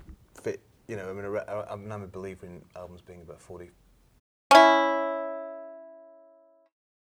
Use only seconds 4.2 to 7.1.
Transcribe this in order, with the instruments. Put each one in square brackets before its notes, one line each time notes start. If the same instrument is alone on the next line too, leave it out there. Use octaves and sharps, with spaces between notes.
[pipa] C#4 E4